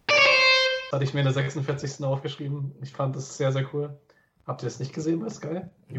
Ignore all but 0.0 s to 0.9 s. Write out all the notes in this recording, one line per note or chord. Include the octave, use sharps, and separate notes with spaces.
D5
C#5
C5